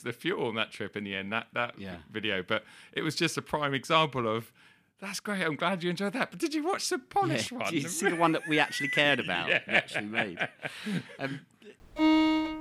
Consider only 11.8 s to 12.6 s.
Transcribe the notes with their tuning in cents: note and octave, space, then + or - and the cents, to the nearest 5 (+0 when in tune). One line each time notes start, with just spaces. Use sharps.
D#4 +10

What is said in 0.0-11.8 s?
of the fuel on that trip in the end. That that Yeah. video, but it was just a prime example of. That's great. I'm glad you enjoyed that. But did you watch the polished Yeah, one? Did you see the one that we actually cared about, and actually made? Um,